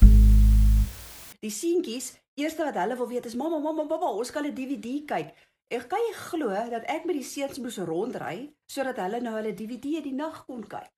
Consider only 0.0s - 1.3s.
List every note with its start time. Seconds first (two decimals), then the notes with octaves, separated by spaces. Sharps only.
0.02 G#1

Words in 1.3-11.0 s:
Die seentjies, eerste wat hulle wil weet is mamma, mamma, mamma, ons kan 'n DVD kyk. Ek kan jy glo dat ek met die seuns moes rondry sodat hulle nou hulle DVD die nag kon kyk.